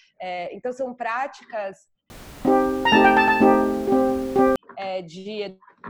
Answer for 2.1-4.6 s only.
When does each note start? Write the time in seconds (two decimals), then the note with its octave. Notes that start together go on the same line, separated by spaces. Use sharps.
2.45 C4 D#4 G4
2.85 A#5
2.92 A3 C4 D#4 G4 A5
3.04 G5
3.17 A5
3.28 A5
3.40 A3 C4 D#4 G4
3.88 C4 G4
4.36 C4 G4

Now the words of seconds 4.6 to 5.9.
é, de